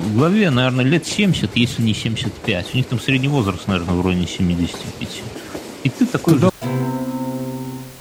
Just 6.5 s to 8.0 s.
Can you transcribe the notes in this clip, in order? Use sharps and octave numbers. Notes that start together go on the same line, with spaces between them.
C3 B3 E4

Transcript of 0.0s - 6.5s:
главе, наверное, лет 70, если не 75. У них там средний возраст, наверное, в районе 75. И ты такой Туда